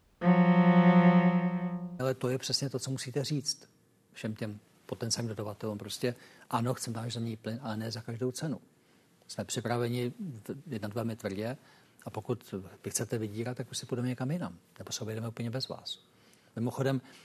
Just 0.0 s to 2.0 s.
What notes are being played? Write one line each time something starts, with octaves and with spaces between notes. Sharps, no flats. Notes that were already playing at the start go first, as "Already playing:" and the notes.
F3 F#3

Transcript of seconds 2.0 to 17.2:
ale to je přesně to, co musíte říct všem těm potenciálním dodavatelům. Prostě ano, chceme náš zemní plyn, ale ne za každou cenu. Jsme připraveni jednat velmi tvrdě a pokud vy chcete vydírat, tak už si půjdeme někam jinam. Nebo se obejdeme úplně bez vás. Mimochodem,